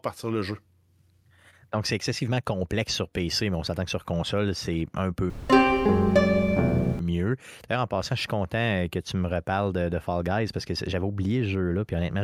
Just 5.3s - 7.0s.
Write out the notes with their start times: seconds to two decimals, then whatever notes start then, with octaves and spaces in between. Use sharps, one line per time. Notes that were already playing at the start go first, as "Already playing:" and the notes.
5.49 C4 G4
5.86 F#2 G#3
6.15 D5
6.57 F1 B1 E2